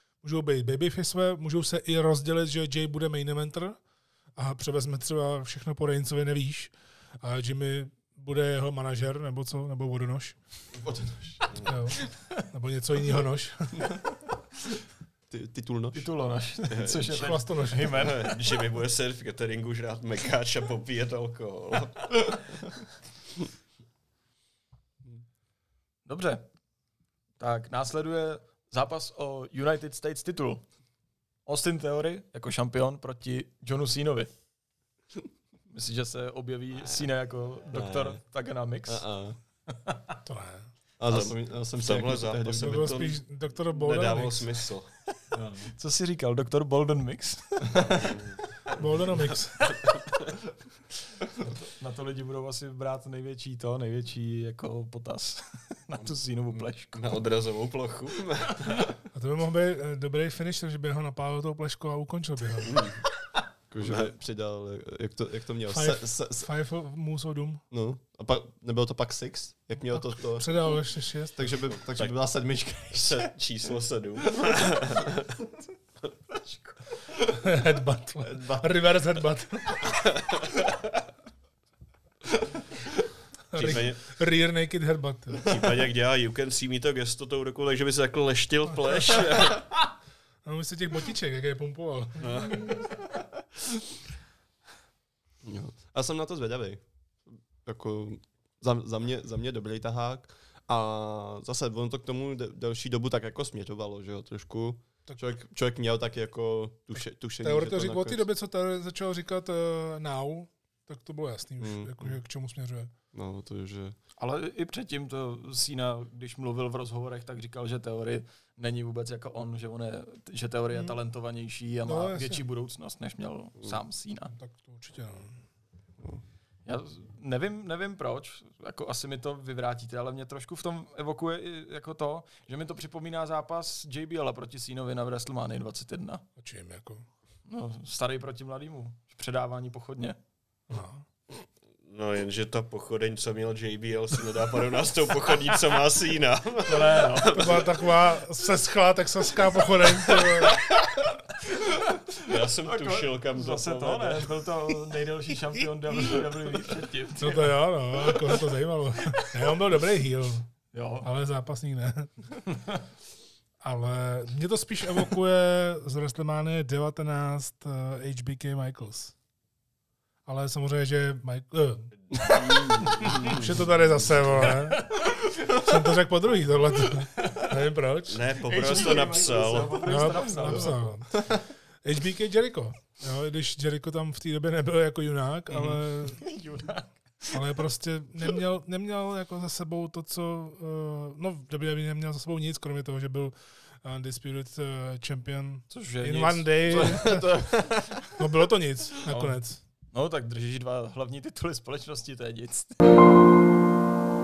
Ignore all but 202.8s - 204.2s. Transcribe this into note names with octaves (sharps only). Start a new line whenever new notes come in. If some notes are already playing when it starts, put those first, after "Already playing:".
Already playing: F3 A#3 D4
C6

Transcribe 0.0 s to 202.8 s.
můžou být babyface, můžou se i rozdělit, že Jay bude main eventer a převezme třeba všechno po Reignsovi, nevíš. A Jimmy bude jeho manažer, nebo co, nebo vodonož. Jo. Nebo něco jiného nož. Ty, titul nož. Titulonož. Což je Chlastonož. jmen. Že mi bude sedět v cateringu, žrát mekáč a popíjet alkohol. Dobře. Tak následuje zápas o United States titul. Austin Theory jako šampion proti Johnu Ceenovi. Myslíš, že se objeví Cena jako doktor Taganamix? A, a. To ne. A zapomněl jsem v si, tomhle jak to zápase byl to spíš doktor Bolden Nedávalo Mix. smysl. Co jsi říkal? Doktor Bolden Mix? Bolden Mix. Na to lidi budou asi brát největší to, největší jako potaz na tu Ceenovu plešku. Na odrazovou plochu. A to by mohl být eh, dobrý finisher, že by ho napálil tou pleškou a ukončil by ho. Jako, že by přidal, jak to, jak to měl, Five. se, se, se, Five of Doom. no, a pak, nebylo to pak six, jak měl to, to Předal ještě šest. takže by, takže by byla sedmička. Se, číslo sedm. Headbutt. Reverse headbutt. Případně, Rear naked headbutt. jo. případně, jak dělá You Can See Me to gesto tou rukou, takže by se takhle leštil pleš. A my si těch botiček, jak je pumpoval. Jo. A jsem na to zvědavý. Jako za, za, mě, za mě dobrý tahák. A zase on to k tomu de, delší dobu tak jako směřovalo, že jo, trošku. Tak- Člověk, člověk měl tak jako tuše, tušení, Teor to říkal od té nakonec- doby, co Teor začal říkat uh, now, tak to bylo jasný už, Mm, jako, že k čemu směřuje. No, to je, že... Ale i předtím to Cena, když mluvil v rozhovorech, tak říkal, že teorie není vůbec jako on, že, on je, že teorie je talentovanější a má No, no, jasně. větší budoucnost, než měl sám Cena. Tak to určitě no. Já nevím, nevím proč, jako asi mi to vyvrátíte, ale mě trošku v tom evokuje i jako to, že mi to připomíná zápas JBL proti Ceenovi na WrestleMania 21. A čím, jako. No, starý proti mladýmu. Předávání pochodně. No. No jenže ta pochodeň, co měl JBL, se nedá porovnat s tou pochodní, co má Sína. To ne, no. To byla taková seschlá texaská pochodeň. Já jsem tušil, kam to Zase to ne, byl to nejdelší šampion WWE předtím. Co to jo, no, jako to zajímalo. Ne, on byl dobrý heel, Jo, ale zápasník ne. Ale mě to spíš evokuje z WrestleMania 19 uh, HBK Michaels. Ale samozřejmě, že Michael... Už je to tady zase, vole. Jsem to řekl po druhý, tohle. Nevím proč. Ne, poprvé jsi to napsal. No, to napsal. napsal. HBK Jericho. Jo, i když Jericho tam v té době nebyl jako junák, ale, Judák. ale prostě neměl, neměl jako za sebou to, co... Uh, no, v WWE neměl za sebou nic, kromě toho, že byl Undisputed uh, Champion Což je in nic. one day. no, bylo to nic, nakonec. No tak držíš dva hlavní tituly společnosti, to je nic.